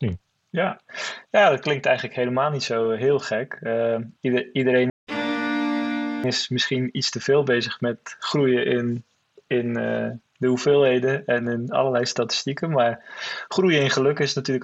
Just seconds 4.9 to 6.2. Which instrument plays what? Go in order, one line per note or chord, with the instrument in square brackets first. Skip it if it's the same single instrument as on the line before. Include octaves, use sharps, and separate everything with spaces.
[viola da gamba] A#3 D4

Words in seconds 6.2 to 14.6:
is misschien iets te veel bezig met groeien in, in de hoeveelheden en in allerlei statistieken. Maar groeien in geluk is natuurlijk